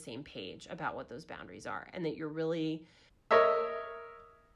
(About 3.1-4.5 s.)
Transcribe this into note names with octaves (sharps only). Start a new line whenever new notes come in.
A#4 C#5 D#5 E5 E6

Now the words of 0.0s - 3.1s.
same page about what those boundaries are and that you're really